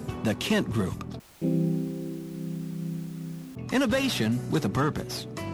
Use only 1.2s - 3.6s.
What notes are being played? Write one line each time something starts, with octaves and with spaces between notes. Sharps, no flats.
E3 G3 C4